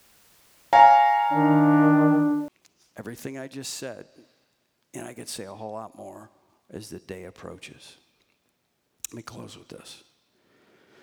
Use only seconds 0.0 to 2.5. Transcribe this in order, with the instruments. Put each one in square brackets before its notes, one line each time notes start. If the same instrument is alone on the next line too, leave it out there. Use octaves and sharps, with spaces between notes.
[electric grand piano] C#5 F5 A#5 [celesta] G#5
[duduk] D#3 [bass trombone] D4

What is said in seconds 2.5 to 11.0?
Everything I just said, and I could say a whole lot more as the day approaches. Let me close with this.